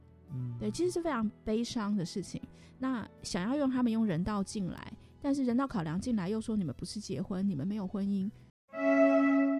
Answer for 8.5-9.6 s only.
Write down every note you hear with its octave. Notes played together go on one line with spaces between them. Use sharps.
C#4 E5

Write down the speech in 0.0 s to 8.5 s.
嗯。对，其实是非常悲伤的事情。那想要用他们用人道进来，但是人道考量进来又说你们不是结婚，你们没有婚姻。